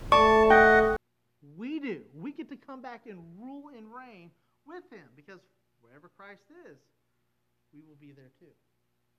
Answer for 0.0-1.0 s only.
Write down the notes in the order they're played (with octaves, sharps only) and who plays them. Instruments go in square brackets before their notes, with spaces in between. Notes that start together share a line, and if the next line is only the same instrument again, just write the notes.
[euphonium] A3 [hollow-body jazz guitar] D5 [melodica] A5 [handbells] C#6
[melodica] D#5 F#5 [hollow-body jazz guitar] G5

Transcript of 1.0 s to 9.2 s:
We do. We get to come back and rule and reign with him because wherever Christ is, we will be there too